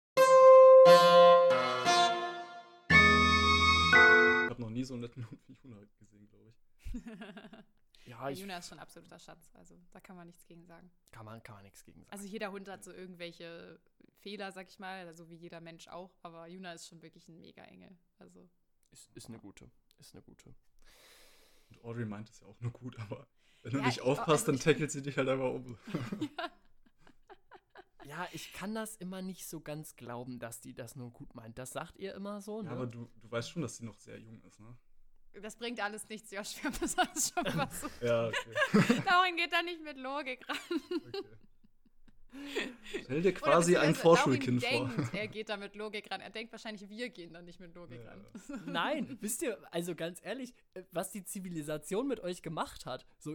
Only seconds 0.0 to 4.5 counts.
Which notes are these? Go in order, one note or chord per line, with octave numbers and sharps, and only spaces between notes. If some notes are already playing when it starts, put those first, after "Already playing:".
C5
F3 F4 C5
B2
A#3 F4
E2 G#3 C#6 D#6 A6 C#7
B3 F4 A4 F#6 B6